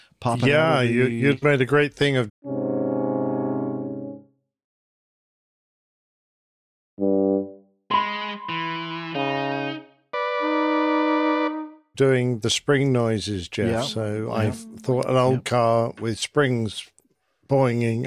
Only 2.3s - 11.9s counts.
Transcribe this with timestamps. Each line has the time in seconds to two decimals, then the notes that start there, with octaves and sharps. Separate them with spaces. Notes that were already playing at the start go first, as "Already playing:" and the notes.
2.45 G#2 C3 C#4
6.99 G2
7.91 G#3 B5 C6
8.49 E3
9.15 C#3 D#4
10.13 B4 D5
10.41 D#4